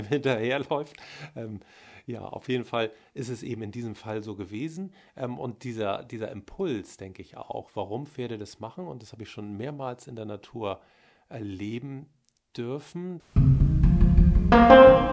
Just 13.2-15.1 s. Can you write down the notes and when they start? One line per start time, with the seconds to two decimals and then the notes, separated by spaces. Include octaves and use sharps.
13.36 C3
13.60 D#3
13.83 F3
14.01 F3
14.17 F3
14.35 G#3
14.52 A#3
14.70 C4
14.87 D#4